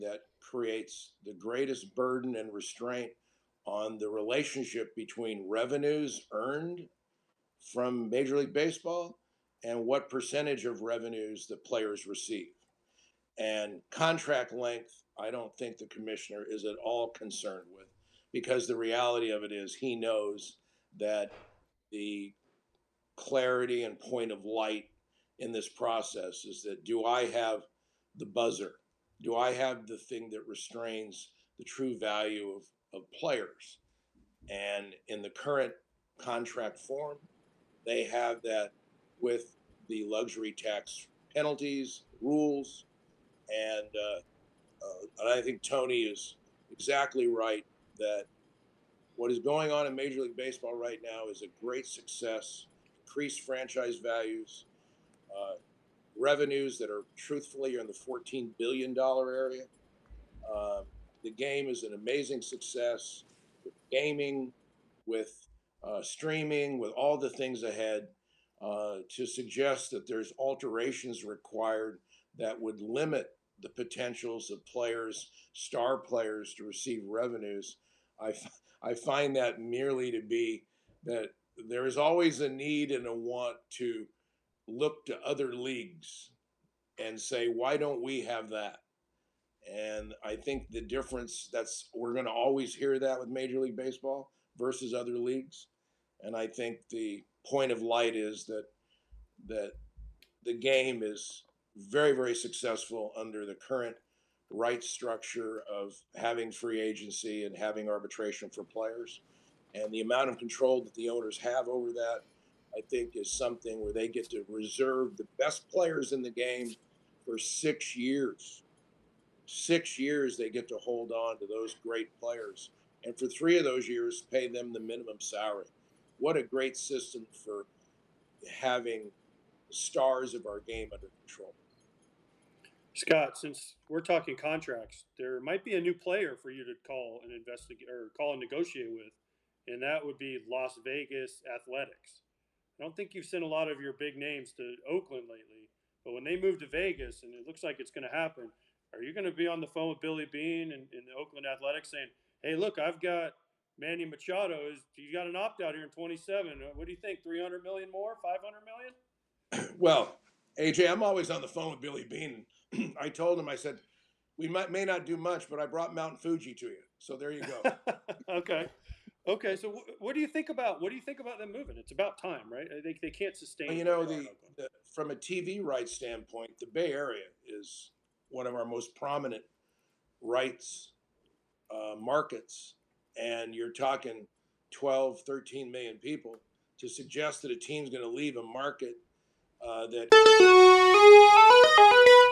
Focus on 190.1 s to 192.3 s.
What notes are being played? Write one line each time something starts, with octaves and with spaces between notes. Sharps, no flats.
A4
A4
F#4
G#4
A4
B4
D#5
G#4
B4
B4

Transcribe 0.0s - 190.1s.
that creates the greatest burden and restraint on the relationship between revenues earned from Major League Baseball and what percentage of revenues the players receive. And contract length, I don't think the commissioner is at all concerned with because the reality of it is he knows that the clarity and point of light in this process is that do I have the buzzer? Do I have the thing that restrains the true value of, of players? And in the current contract form, they have that with the luxury tax penalties, rules, and, uh, uh, and I think Tony is exactly right that what is going on in Major League Baseball right now is a great success increased franchise values, uh, revenues that are truthfully in the $14 billion area. Uh, the game is an amazing success with gaming, with uh, streaming, with all the things ahead. Uh, to suggest that there's alterations required that would limit the potentials of players, star players, to receive revenues, I, f- I find that merely to be that there is always a need and a want to look to other leagues and say, why don't we have that? And I think the difference that's we're going to always hear that with Major League Baseball versus other leagues. And I think the point of light is that that the game is very, very successful under the current right structure of having free agency and having arbitration for players. And the amount of control that the owners have over that, I think, is something where they get to reserve the best players in the game for six years. Six years they get to hold on to those great players. And for three of those years, pay them the minimum salary. What a great system for having stars of our game under control. Scott, since we're talking contracts, there might be a new player for you to call and investigate or call and negotiate with and that would be Las Vegas Athletics. I don't think you've sent a lot of your big names to Oakland lately, but when they move to Vegas, and it looks like it's going to happen, are you going to be on the phone with Billy Beane and, and the Oakland Athletics saying, "Hey, look, I've got Manny Machado. Is you got an opt out here in 27? Uh, what do you think? 300 million more? 500 million?" Well, AJ, I'm always on the phone with Billy Beane. I told him, I said, we might may not do much, but I brought Mount Fuji to you. So there you go. okay. Okay, so wh- what do you think about what do you think about them moving? It's about time, right? They, they can't sustain. you know, where they are in the, the from a TV rights standpoint, the Bay Area is one of our most prominent rights uh, markets, and you're talking 12, 13 million people. To suggest that a team's going to leave a market uh, that